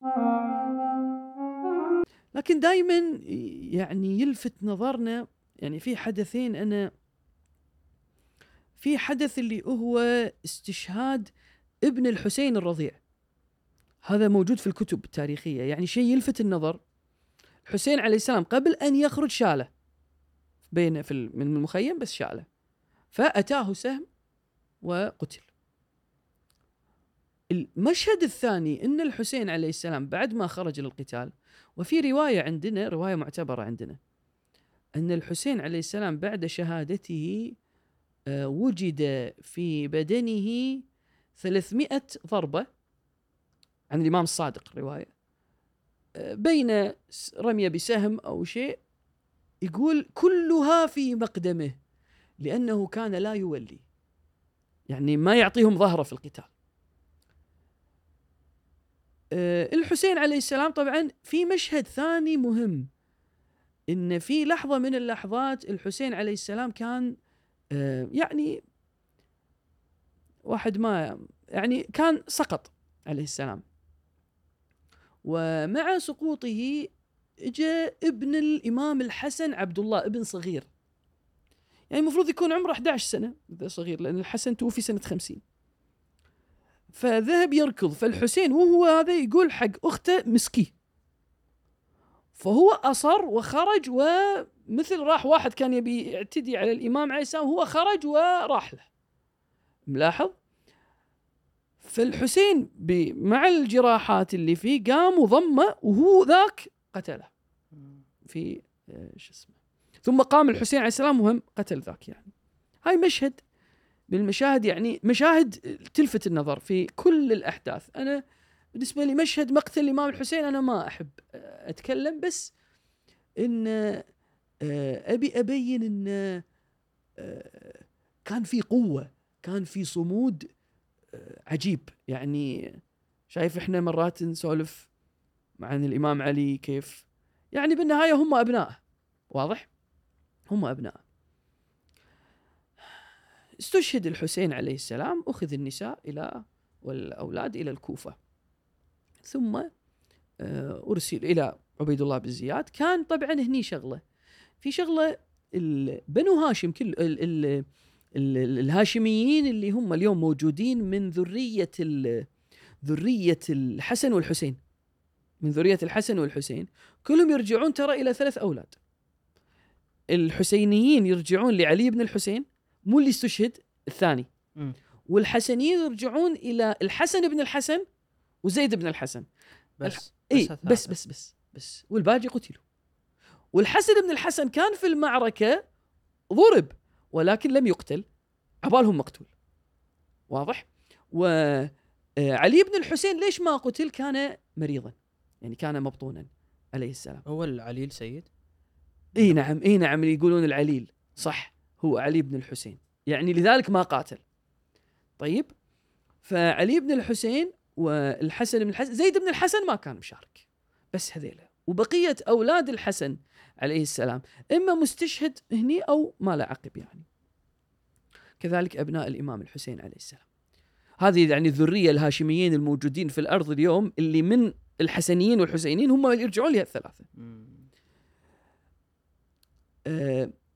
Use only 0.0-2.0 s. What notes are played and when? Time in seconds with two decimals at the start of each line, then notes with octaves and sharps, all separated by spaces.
0.04 C4
0.17 A#3
0.46 C4
0.76 C4
1.35 C#4
1.64 F#4
1.71 F4
1.79 D#4
1.87 F4